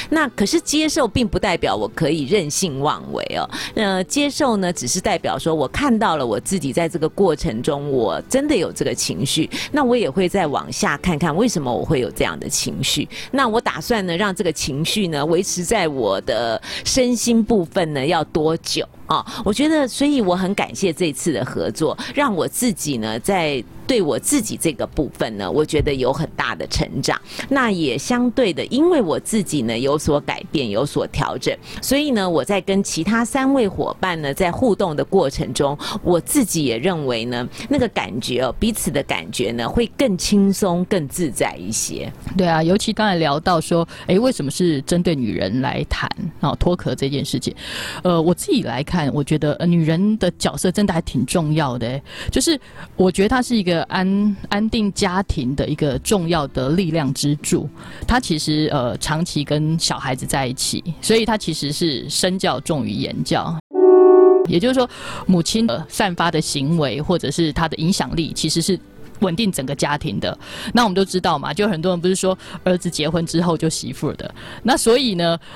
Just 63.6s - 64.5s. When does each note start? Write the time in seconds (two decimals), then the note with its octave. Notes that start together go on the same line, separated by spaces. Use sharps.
63.73 D4 D#4 F#4 G4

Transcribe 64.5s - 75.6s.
也就是说，母亲的散发的行为或者是他的影响力，其实是。稳定整个家庭的，那我们都知道嘛，就很多人不是说儿子结婚之后就媳妇的，那所以呢，